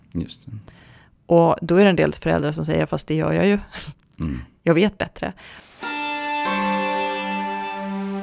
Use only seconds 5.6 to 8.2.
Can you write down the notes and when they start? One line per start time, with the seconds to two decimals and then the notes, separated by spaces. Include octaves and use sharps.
5.83 D4 A#4 D5 A5
6.45 G3 C5 C#6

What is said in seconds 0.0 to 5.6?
Just det. Och då är det en del föräldrar som säger, fast det gör jag ju. Mm. Jag vet bättre.